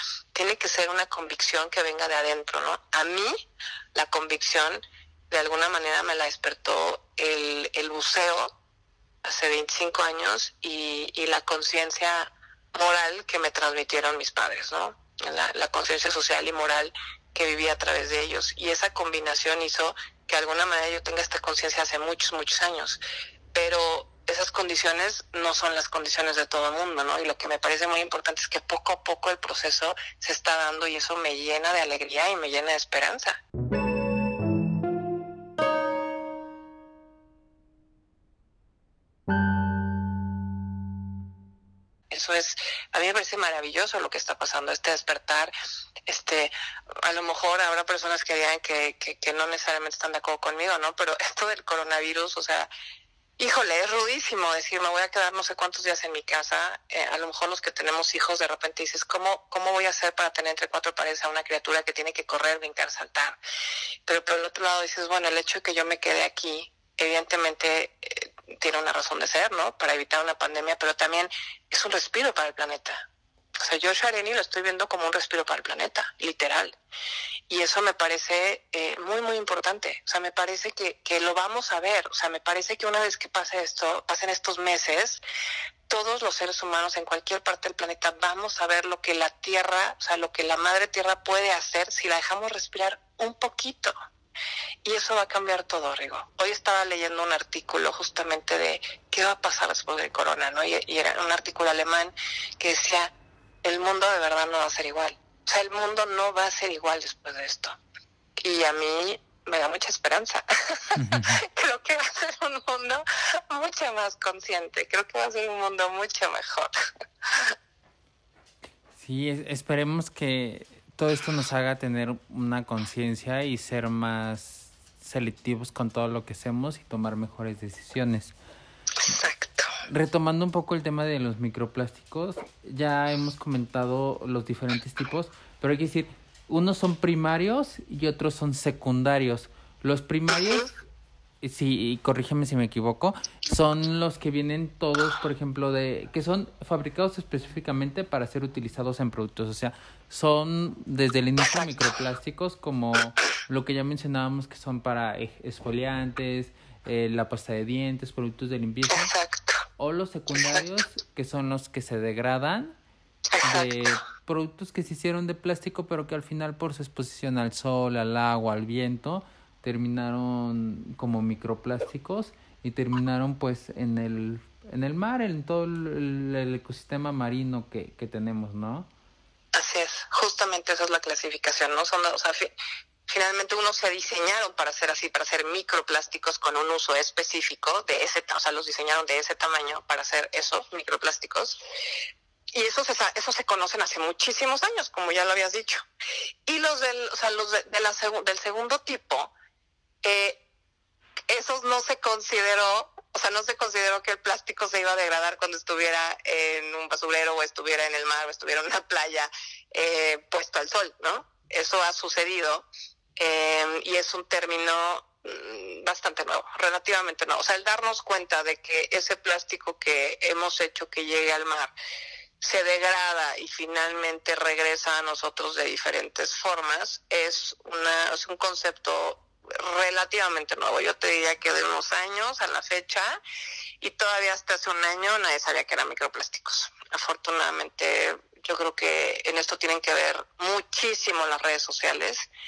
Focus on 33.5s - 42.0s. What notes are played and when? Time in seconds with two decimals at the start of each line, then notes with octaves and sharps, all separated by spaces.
33.54 D2 B2
33.71 B1 G#3 B4 C#5 A5 E7
34.39 G#2 E3
34.83 F4
35.58 D#4 C#5
39.28 F#2 G3 A5 F#6 G6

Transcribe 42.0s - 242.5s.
Eso es, a mí me parece maravilloso lo que está pasando, este despertar, este, a lo mejor habrá personas que digan que, que, que no necesariamente están de acuerdo conmigo, ¿no? Pero esto del coronavirus, o sea, Híjole, es rudísimo decir, me voy a quedar no sé cuántos días en mi casa. Eh, a lo mejor los que tenemos hijos, de repente dices, ¿cómo, ¿cómo voy a hacer para tener entre cuatro paredes a una criatura que tiene que correr, brincar, saltar? Pero por el otro lado dices, bueno, el hecho de que yo me quede aquí, evidentemente eh, tiene una razón de ser, ¿no? Para evitar una pandemia, pero también es un respiro para el planeta. O sea, yo Areni lo estoy viendo como un respiro para el planeta, literal. Y eso me parece eh, muy, muy importante. O sea, me parece que, que lo vamos a ver. O sea, me parece que una vez que pase esto, pasen estos meses, todos los seres humanos en cualquier parte del planeta vamos a ver lo que la Tierra, o sea, lo que la Madre Tierra puede hacer si la dejamos respirar un poquito. Y eso va a cambiar todo, Rigo. Hoy estaba leyendo un artículo justamente de qué va a pasar después del corona, ¿no? Y, y era un artículo alemán que decía, el mundo de verdad no va a ser igual. O sea, el mundo no va a ser igual después de esto. Y a mí me da mucha esperanza. Creo que va a ser un mundo mucho más consciente. Creo que va a ser un mundo mucho mejor. sí, esperemos que todo esto nos haga tener una conciencia y ser más selectivos con todo lo que hacemos y tomar mejores decisiones. Exacto. Retomando un poco el tema de los microplásticos, ya hemos comentado los diferentes tipos, pero hay que decir, unos son primarios y otros son secundarios. Los primarios, sí, y corrígeme si me equivoco, son los que vienen todos, por ejemplo, de que son fabricados específicamente para ser utilizados en productos, o sea, son desde el inicio microplásticos como lo que ya mencionábamos que son para esfoliantes, eh, la pasta de dientes, productos de limpieza. Exacto o los secundarios, que son los que se degradan de productos que se hicieron de plástico, pero que al final por su exposición al sol, al agua, al viento, terminaron como microplásticos y terminaron pues en el en el mar, en todo el, ecosistema marino que, que tenemos, ¿no? Así es, justamente esa es la clasificación, ¿no? Son, o sea, finalmente unos se diseñaron para ser así, para hacer microplásticos con un uso específico de ese, o sea, los diseñaron de ese tamaño para hacer esos microplásticos. Y esos se, eso se conocen hace muchísimos años, como ya lo habías dicho. Y los del, o sea, los de, la del segundo tipo, eh, esos no se consideró, o sea, no se consideró que el plástico se iba a degradar cuando estuviera en un basurero o estuviera en el mar o estuviera en una playa eh, puesto al sol, ¿no? Eso ha sucedido eh, y es un término mm, bastante nuevo, relativamente nuevo. O sea, el darnos cuenta de que ese plástico que hemos hecho que llegue al mar se degrada y finalmente regresa a nosotros de diferentes formas es, una, es un concepto relativamente nuevo. Yo te diría que de unos años a la fecha y todavía hasta hace un año nadie sabía que eran microplásticos. Afortunadamente yo creo que en esto tienen que ver muchísimo las redes sociales